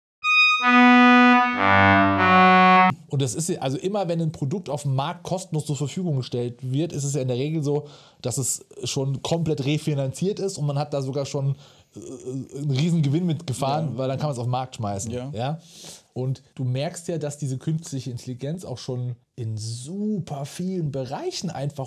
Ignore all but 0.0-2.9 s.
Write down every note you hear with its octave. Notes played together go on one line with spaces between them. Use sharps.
D#6
B3
G2
F#3